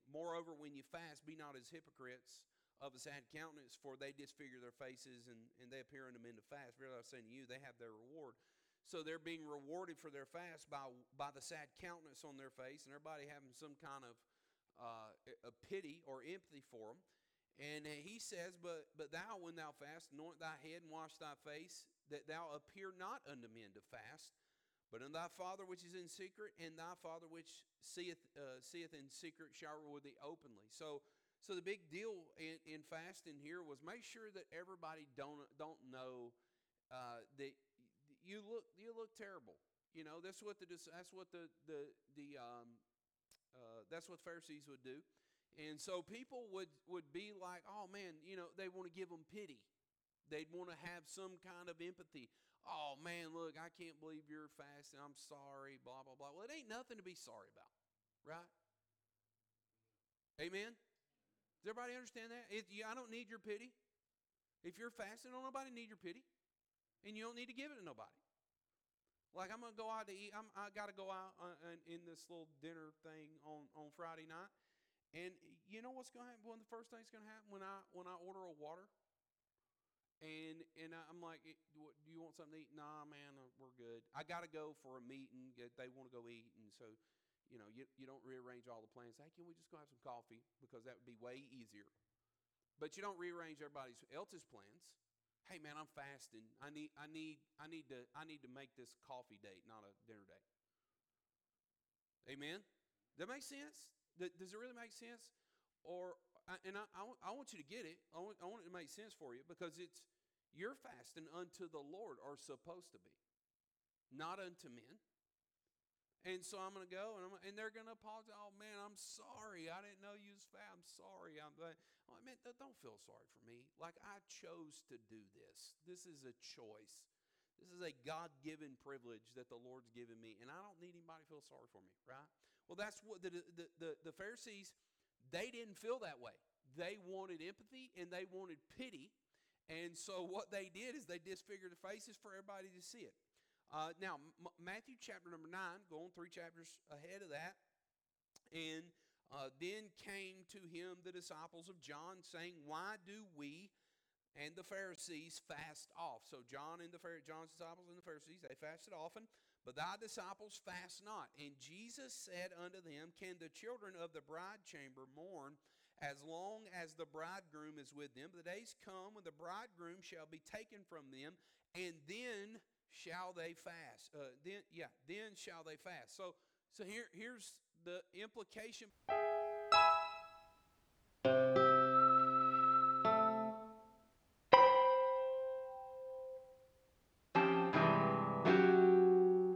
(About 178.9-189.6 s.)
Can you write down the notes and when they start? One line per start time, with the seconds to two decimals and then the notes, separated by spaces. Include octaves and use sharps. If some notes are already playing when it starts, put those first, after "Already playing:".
179.09 G#4 E5 G5
179.72 E5 G#5 B5 E6
181.25 C3 G5
181.56 G4 E6
183.05 A3
184.53 C5 G5 B5
187.35 F3 C4 C#4 G4 A5
187.73 G2 C3 E3 G#3
188.45 F#3 A3 C#4 E4 F#4 G4